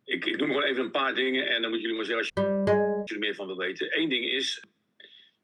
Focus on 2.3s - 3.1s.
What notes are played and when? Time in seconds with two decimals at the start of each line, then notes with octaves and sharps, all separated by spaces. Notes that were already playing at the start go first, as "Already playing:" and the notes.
2.37 G3
2.67 G#3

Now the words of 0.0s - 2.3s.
Ik, ik noem gewoon even een paar dingen en dan moeten jullie maar zeggen als